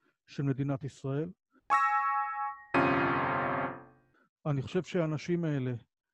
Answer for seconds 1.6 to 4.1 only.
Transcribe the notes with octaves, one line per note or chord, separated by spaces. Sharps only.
G#5 C#6 E6 A#6
G1 F2 C3 C#4 F4 D#7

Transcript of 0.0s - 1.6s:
של מדינת ישראל.